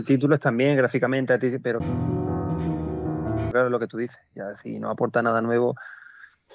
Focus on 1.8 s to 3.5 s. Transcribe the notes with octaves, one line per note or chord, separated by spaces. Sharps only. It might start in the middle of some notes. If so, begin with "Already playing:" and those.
Already playing: G1 E2
B2
F#3
E2
D#2
D#3
F#3
D#2
A2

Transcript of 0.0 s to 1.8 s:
título están bien gráficamente, pero